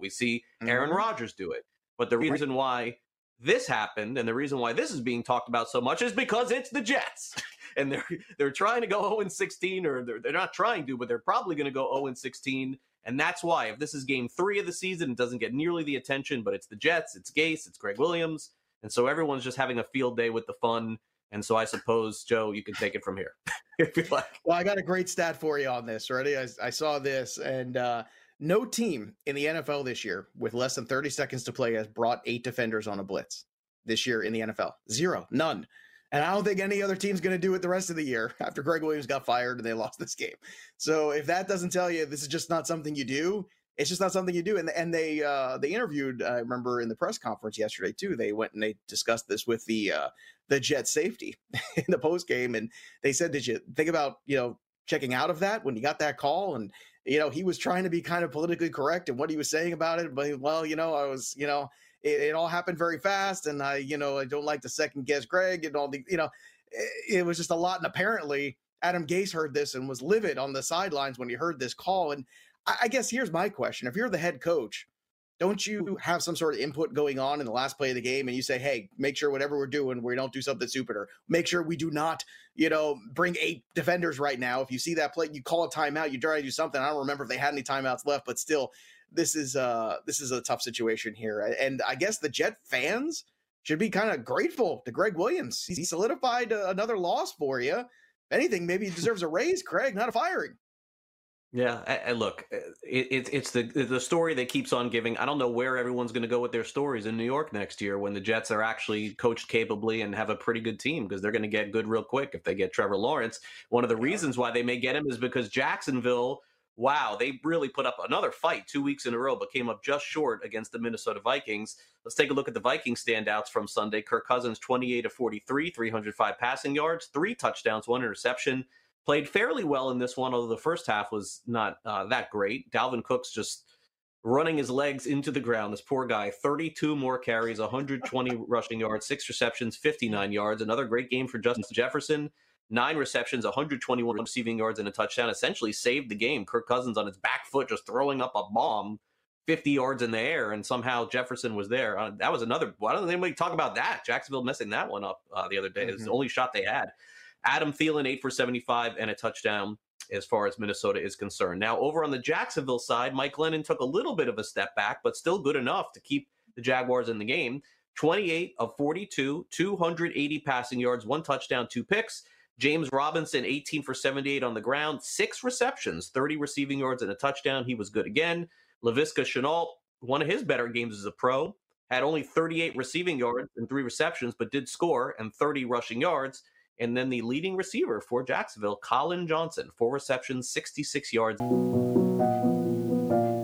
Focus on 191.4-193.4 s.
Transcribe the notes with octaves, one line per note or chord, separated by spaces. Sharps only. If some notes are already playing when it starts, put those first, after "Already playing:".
Already playing: B2 F5 G#5
F#3 B3
B2
F#3 B3
A#2 D#5 F#5
F3 B3
A#2
F3 B3
A#2 D5 F5